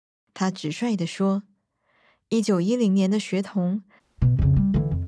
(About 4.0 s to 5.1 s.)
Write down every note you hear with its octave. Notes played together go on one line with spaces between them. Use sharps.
B2
F2 C#3
G3
D3 E3
F2